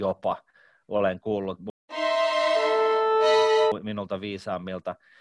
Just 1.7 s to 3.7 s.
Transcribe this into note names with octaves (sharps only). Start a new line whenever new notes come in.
D#4 E5 C6
A4
D#5 B5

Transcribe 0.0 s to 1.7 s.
jopa, olen kuullut